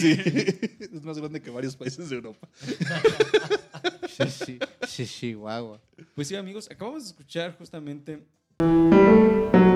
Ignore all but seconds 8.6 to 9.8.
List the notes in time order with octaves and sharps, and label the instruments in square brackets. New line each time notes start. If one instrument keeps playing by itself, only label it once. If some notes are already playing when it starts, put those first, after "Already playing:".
Already playing: [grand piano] E3
G3
A3
F#3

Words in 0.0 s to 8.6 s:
Sí. Es más grande que varios países de Europa. Sí, sí, sí, Chihuahua. Pues sí, amigos, acabamos de escuchar justamente